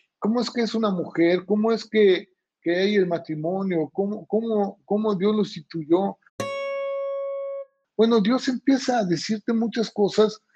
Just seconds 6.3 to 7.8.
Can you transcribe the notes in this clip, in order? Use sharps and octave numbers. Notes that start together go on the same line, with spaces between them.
C#5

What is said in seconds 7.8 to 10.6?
Bueno, Dios empieza a decirte muchas cosas